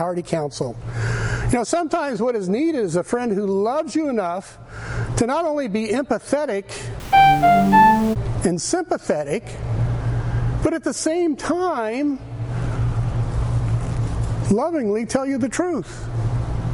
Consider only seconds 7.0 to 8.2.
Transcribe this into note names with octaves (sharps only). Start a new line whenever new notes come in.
D3 G5
G3 F5
A3 A5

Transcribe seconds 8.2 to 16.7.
and sympathetic, but at the same time, lovingly tell you the truth.